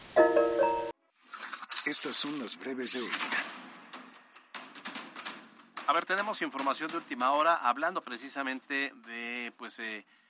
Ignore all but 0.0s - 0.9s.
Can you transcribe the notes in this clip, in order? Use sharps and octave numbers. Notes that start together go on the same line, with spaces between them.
E4 F4 A#4 D#5 F5
A#4 D5
C#5 D5 A#5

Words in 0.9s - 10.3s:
Estas son las breves de hoy. A ver, tenemos información de última hora hablando precisamente de pues eh,